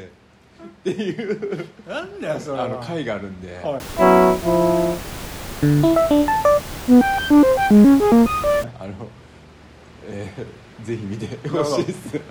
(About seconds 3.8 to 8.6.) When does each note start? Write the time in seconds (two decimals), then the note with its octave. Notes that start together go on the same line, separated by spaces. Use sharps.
3.98 F#3 B3 C#4 E4
4.44 F3 E4
5.63 D3
5.83 E4
5.96 E5
6.11 D4
6.28 A5
6.45 D5
6.88 B3
7.01 G5
7.18 G6
7.30 D4
7.43 C5
7.57 G5
7.71 G#3
7.84 C#4
8.00 G#4
8.12 A#3
8.26 D#6
8.44 D5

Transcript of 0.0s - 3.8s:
っていう。なんだよそれは。あの回があるんで、はい。